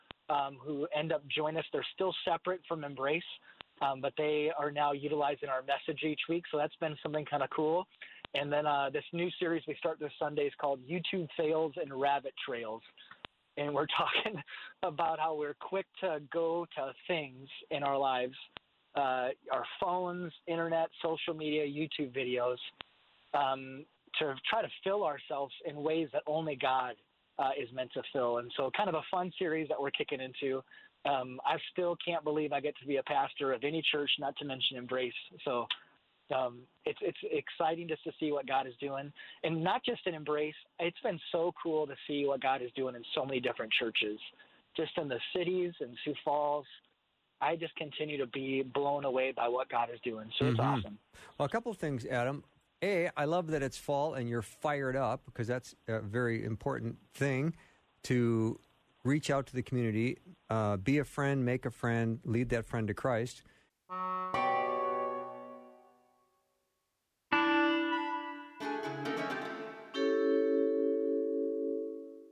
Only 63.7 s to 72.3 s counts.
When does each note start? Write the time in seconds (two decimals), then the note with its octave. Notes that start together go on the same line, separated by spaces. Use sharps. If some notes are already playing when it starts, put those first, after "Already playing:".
63.90 F#3
64.34 B2 G4 C#5 D5 C#6
67.33 D4 E4
67.92 B5
68.60 A3 D4 F#4 G#4 G#5
68.83 C#3 E4 F#4 G#4
69.05 A3 A#3 C#4 D#4 A4 A#4
69.16 F#3 G3 C#4 C#5 D#5 E5
69.30 C4 F4 G4 A4
69.41 A3 F4
69.94 C#4 E4 G4 A4 C#5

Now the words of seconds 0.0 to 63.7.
um, who end up joining us. They're still separate from Embrace, um, but they are now utilizing our message each week. So, that's been something kind of cool. And then uh, this new series we start this Sunday is called YouTube Fails and Rabbit Trails and we're talking about how we're quick to go to things in our lives uh, our phones, internet, social media, YouTube videos um, to try to fill ourselves in ways that only God uh, is meant to fill. And so, kind of a fun series that we're kicking into. Um, I still can't believe I get to be a pastor of any church, not to mention Embrace. So, um, it's it's exciting just to see what God is doing, and not just an embrace. It's been so cool to see what God is doing in so many different churches, just in the cities and Sioux Falls. I just continue to be blown away by what God is doing. So it's mm-hmm. awesome. Well, a couple of things, Adam. A, I love that it's fall and you're fired up because that's a very important thing to reach out to the community, uh, be a friend, make a friend, lead that friend to Christ.